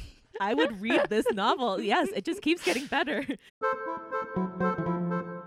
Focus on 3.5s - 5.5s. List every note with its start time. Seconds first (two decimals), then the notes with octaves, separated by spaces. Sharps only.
3.62 A4 C5
3.86 E4
4.11 A4 C5
4.35 F#3 E4
4.60 F#3 C5
4.63 A4
4.78 E3
4.86 F3 E4
5.10 A4 C5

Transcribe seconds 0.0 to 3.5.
I would read this novel. Yes, it just keeps getting better.